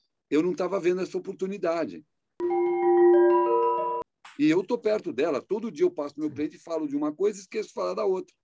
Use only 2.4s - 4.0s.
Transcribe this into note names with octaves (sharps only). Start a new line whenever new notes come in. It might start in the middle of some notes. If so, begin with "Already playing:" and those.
Already playing: F4
G5
G5
F4
F4
D5
B5
A#4
B5
D#5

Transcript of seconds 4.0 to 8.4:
E eu estou perto dela. Todo dia eu passo no meu cliente e falo de uma coisa e esqueço de falar da outra.